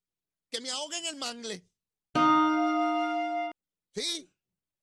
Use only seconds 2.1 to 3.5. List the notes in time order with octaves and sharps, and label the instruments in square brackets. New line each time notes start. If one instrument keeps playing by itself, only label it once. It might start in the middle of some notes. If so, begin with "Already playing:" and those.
[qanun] D#4 [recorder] F5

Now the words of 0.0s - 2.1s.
Que me ahoguen el mangle.